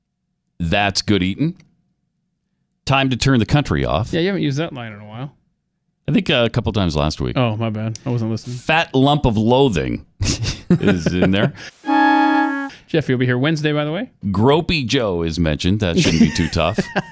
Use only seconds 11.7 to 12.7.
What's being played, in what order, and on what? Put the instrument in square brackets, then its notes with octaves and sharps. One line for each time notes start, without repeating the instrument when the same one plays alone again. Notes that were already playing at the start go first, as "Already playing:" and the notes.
[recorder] C#4 [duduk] D#4 [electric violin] G#5 A5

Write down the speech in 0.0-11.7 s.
That's good eating. Time to turn the country off. yeah, you haven't used that line in a while. I think uh, a couple times last week. Oh, my bad. I wasn't listening. Fat lump of loathing is in there.